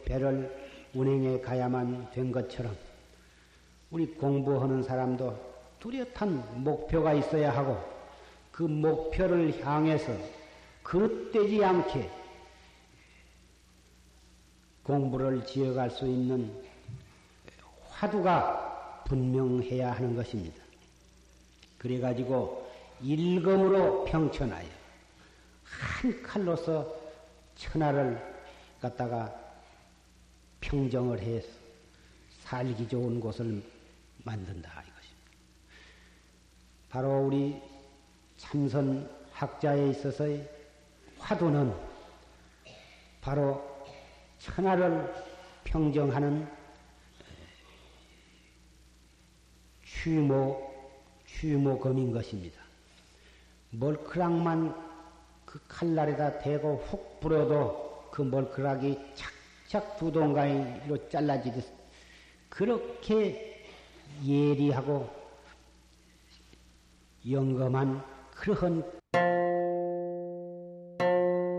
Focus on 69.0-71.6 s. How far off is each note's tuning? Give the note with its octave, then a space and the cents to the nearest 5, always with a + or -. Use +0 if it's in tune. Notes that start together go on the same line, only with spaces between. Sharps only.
F3 +5
F3 +35